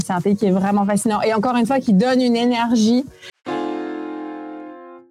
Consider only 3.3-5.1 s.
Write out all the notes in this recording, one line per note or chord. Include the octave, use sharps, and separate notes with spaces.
D3 A3 C4 D#4 F4 G#5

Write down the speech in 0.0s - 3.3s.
C'est un pays qui est vraiment fascinant et encore une fois qui donne une énergie.